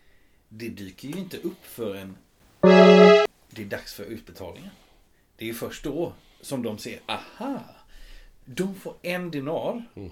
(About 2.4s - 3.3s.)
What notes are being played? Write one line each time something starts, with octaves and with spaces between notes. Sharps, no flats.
F#3 G#4 D5 E5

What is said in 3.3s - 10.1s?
det är dags för utbetalningen. Det är ju först då som de ser, aha! De får en dinar Mm.